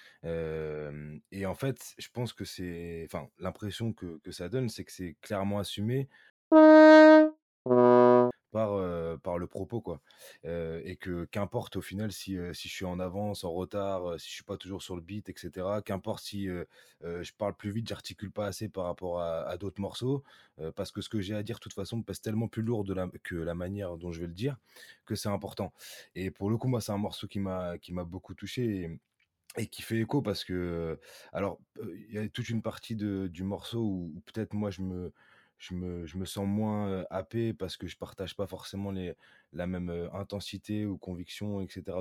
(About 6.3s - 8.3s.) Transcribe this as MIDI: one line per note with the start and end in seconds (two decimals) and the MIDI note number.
6.53 7.23 63
7.67 8.28 47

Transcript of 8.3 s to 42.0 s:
par euh, par le propos quoi. Euh, et que qu'importe au final si euh, si je suis en avance en retard si je suis pas toujours sur le beat etc qu'importe si je parle plus vite j'articule pas assez par rapport à, à d'autres morceaux parce que ce que j'ai à dire de toute façon pèse tellement plus lourd de la, que la manière dont je vais le dire que c'est important. Et pour le coup moi c'est un morceau qui m'a qui m'a beaucoup touché et, et qui fait écho parce que alors il y a toute une partie de, du morceau où peut-être moi je me je me, je me sens moins euh, happé parce que je partage pas forcément les, la même euh, intensité ou conviction, etc.